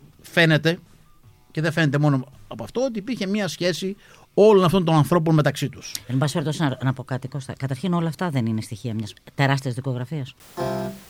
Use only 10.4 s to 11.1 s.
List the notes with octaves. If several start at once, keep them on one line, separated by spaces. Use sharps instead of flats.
C2 C3 F3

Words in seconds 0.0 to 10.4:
φαίνεται και δεν φαίνεται μόνο από αυτό ότι υπήρχε μια σχέση όλων αυτών των ανθρώπων μεταξύ τους. Εν πάση περιπτώσει, να, να πω κάτι, Κώστα. Καταρχήν, όλα αυτά δεν είναι στοιχεία μιας τεράστιας δικογραφίας.